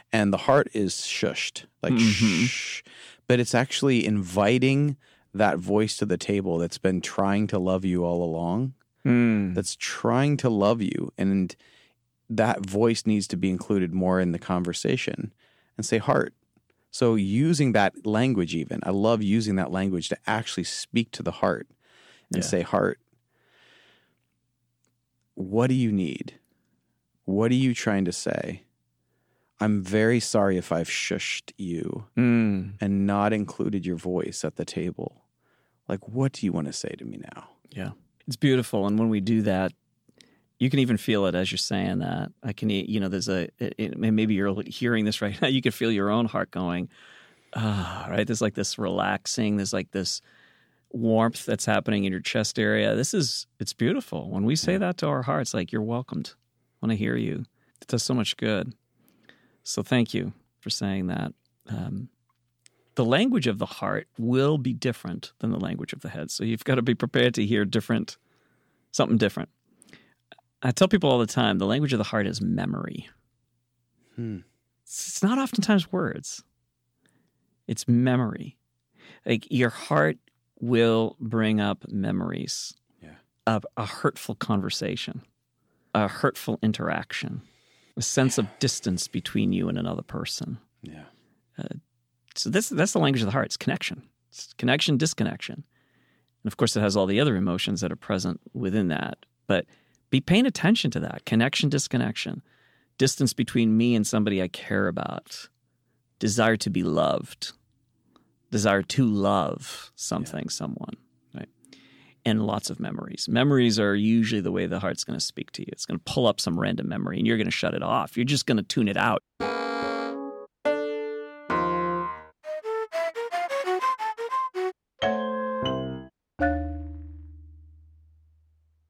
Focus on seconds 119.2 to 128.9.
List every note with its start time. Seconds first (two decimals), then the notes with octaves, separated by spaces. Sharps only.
119.40 A#3 C#4 G#4 B4 F#5 G#5
119.82 G#4 C#5
120.65 D4 A4
121.50 D#2 F3 C6
122.45 D#5
122.63 A4
122.92 E5
123.15 A#4
123.31 F5
123.49 C#5
123.65 F#4
123.81 C6
123.99 A5
124.18 A#4
124.31 C6
124.54 F#4
125.02 A3 C5 C#5 E5 F#5 G#6 G7
125.62 C2 F#7
126.39 D#2 D4 C#5 F5 F#6 A6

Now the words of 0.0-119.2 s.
and the heart is shushed, like shh. But it's actually inviting that voice to the table that's been trying to love you all along, that's trying to love you. And that voice needs to be included more in the conversation and say, heart. So using that language, even, I love using that language to actually speak to the heart and Yeah. say, heart, what do you need? What are you trying to say? I'm very sorry if I've shushed you Mm. and not included your voice at the table. Like, what do you want to say to me now? Yeah. It's beautiful. And when we do that, you can even feel it as you're saying that. I can, you know, there's a, it, it- maybe you're hearing this right now. You can feel your own heart going, ah, right? There's like this relaxing, there's like this warmth that's happening in your chest area. This is, it's beautiful. When we say that to our hearts, like, you're welcomed. I want to hear you. It does so much good. So thank you for saying that. Um, the language of the heart will be different than the language of the head. So you've got to be prepared to hear different, something different. I tell people all the time the language of the heart is memory. Hmm. It's it's not oftentimes words, it's memory. Like your heart will bring up memories Yeah. of a hurtful conversation, a hurtful interaction, a sense of distance between you and another person Yeah. Uh, so this that's the language of the heart. It's connection. It's connection, disconnection. And of course it has all the other emotions that are present within that. But be paying attention to that. Connection, disconnection. Distance between me and somebody I care about. Desire to be loved. Desire to love something, someone. Right. And lots of memories. Memories are usually the way the heart's going to speak to you. It's going to pull up some random memory and you're going to shut it off. You're just going to tune it out.